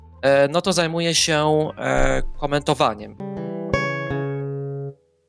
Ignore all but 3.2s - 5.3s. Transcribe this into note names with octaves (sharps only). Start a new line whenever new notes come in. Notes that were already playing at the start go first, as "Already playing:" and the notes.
Already playing: C#3 G3
E3
C#3 C#5
C#3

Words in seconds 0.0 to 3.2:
no to zajmuję się komentowaniem.